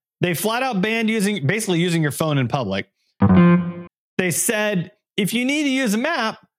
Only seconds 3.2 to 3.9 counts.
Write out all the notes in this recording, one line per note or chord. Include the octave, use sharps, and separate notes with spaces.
G2
F#2
F3